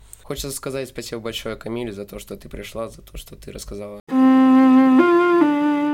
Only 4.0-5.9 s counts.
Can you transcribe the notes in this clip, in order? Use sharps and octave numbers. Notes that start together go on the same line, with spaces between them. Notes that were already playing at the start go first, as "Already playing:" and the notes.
C4
F4
D4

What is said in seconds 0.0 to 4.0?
Хочется сказать спасибо большое Камиле за то, что ты пришла, за то, что ты рассказала